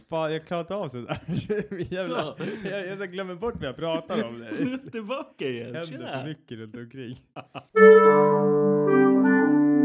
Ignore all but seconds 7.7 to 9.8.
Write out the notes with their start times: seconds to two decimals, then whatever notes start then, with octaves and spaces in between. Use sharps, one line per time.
7.76 G3 A4
7.94 A4
8.04 D3
8.32 D3
8.59 G3
8.87 C4 G4
9.13 D3
9.23 D4
9.41 D3 D4
9.69 C4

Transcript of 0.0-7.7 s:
Fan, jag klarar inte av sådär. Jävla, Så. jag, jag glömmer bort vad jag pratar om. Det det tillbaka igen. händer Tjena. för mycket runt omkring.